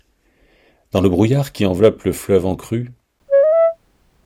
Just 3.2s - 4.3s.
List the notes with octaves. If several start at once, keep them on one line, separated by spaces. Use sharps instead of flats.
C#5
D#5
E5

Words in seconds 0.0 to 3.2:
Dans le brouillard qui enveloppe le fleuve en crue,